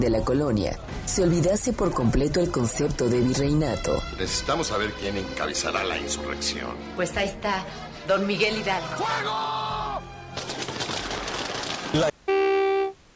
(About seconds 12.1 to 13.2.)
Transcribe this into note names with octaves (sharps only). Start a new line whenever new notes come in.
G4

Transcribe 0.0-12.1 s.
de la colonia se olvidase por completo el concepto de virreinato. Necesitamos saber quién encabezará la insurrección. Pues ahí está, don Miguel Hidalgo. ¡Fuego! La